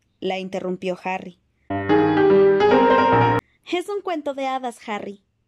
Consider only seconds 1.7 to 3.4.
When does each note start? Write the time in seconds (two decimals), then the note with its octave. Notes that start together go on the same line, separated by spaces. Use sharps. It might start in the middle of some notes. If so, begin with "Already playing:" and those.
Already playing: G2
1.89 D#3 G#4
2.17 G4
2.30 G3
2.60 G#4
2.71 C4 A#4
2.90 C5
2.98 A#4
3.12 A#1
3.21 A#4